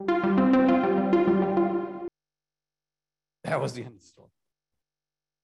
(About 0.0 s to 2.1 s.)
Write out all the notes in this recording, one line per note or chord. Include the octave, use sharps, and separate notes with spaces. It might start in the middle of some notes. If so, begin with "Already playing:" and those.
Already playing: G3
F4
G3
C4
C4
F4
G3
G3
F4
G3
G3
F4